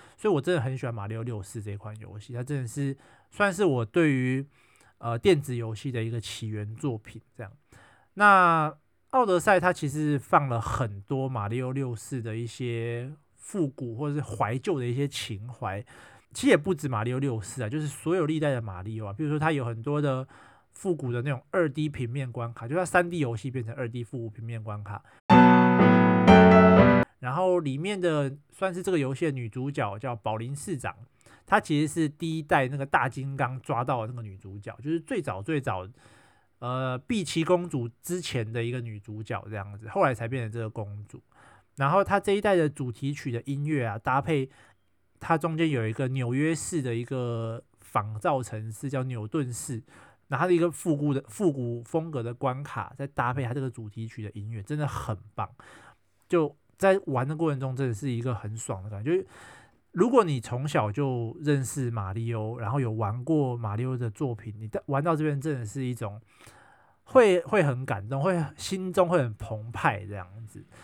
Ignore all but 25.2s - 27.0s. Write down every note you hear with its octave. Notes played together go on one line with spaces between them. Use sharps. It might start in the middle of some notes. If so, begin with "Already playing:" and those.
B2 F#3 B3 A5
A2 F#3 B3
F#2 F#3 A3 G5
E5
B2 G3 B3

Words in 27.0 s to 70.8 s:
然后里面的算是这个游戏的女主角叫宝林市长，她其实是第一代那个大金刚抓到的那个女主角，就是最早最早呃碧琪公主之前的一个女主角这样子，后来才变成这个公主。然后她这一代的主题曲的音乐啊，搭配它中间有一个纽约市的一个仿造城市叫纽顿市。那它的一个复古的复古风格的关卡，再搭配它这个主题曲的音乐，真的很棒。就在玩的过程中，真的是一个很爽的感觉。如果你从小就认识马里欧，然后有玩过马里欧的作品，你玩到这边真的是一种会会很感动，会心中会很澎湃这样子。